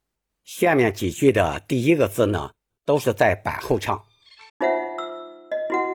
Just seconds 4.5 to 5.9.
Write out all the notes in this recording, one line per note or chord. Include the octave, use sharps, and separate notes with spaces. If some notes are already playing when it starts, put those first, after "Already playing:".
D#4 F4 C5 E5 F#5
E6
D#5
E4 F#4 F#5